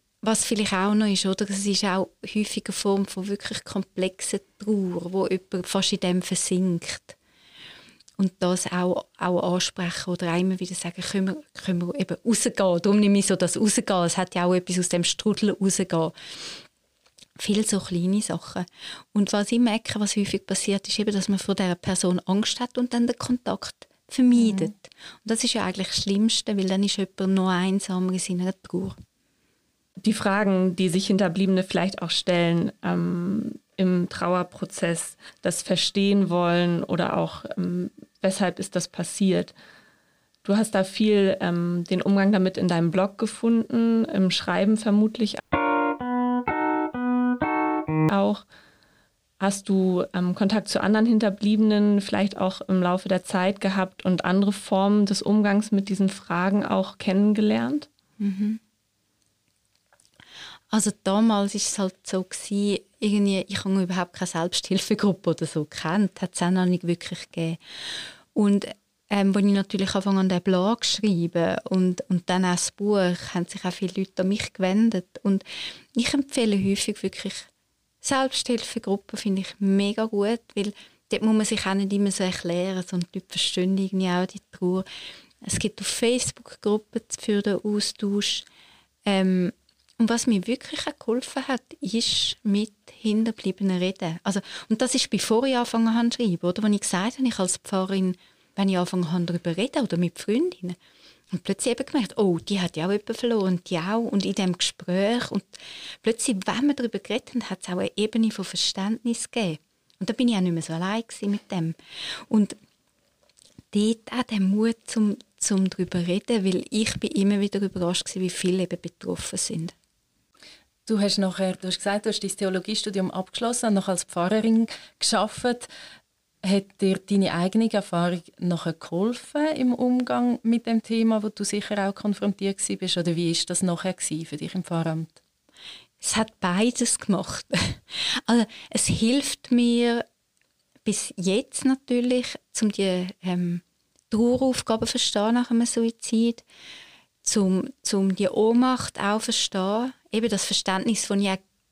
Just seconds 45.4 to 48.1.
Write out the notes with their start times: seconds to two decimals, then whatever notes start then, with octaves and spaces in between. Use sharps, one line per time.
45.53 D4 F4 A#4 C#5
46.01 B3
46.48 D#4 F#4 A4
46.94 B3
47.42 D#4 F#4 A4
47.88 D#3